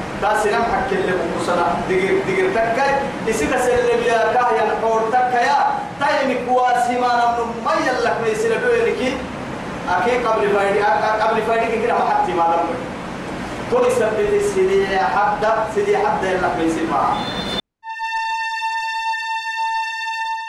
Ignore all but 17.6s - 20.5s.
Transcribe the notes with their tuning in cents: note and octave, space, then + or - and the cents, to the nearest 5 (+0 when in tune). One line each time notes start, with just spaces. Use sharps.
A5 +35